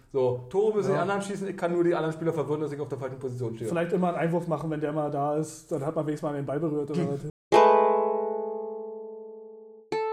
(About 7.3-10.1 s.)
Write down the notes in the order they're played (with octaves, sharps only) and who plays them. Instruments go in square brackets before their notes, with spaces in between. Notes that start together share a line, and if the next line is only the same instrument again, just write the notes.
[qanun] G#3 A3 B4
A4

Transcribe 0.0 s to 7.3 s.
So, Tore müssen die Ja. anderen schießen, ich kann nur die anderen Spieler verwirren, dass ich auf der falschen Position stehe. Vielleicht immer einen Einwurf machen, wenn der mal da ist. Dann hat man wenigstens mal den Ball berührt oder was.